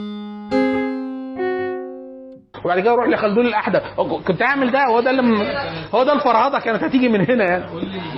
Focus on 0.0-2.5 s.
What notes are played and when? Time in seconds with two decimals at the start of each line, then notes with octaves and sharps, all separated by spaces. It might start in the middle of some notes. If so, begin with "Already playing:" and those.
Already playing: G#3
0.51 C4 G#4
1.38 F#4